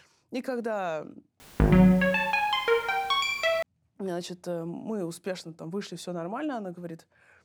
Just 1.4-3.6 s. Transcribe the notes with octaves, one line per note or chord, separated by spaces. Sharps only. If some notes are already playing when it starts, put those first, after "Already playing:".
G#1
F#3
C#5
A5
G#5
C6
A#4
G5
C#6
D7
E5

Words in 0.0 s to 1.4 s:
И когда,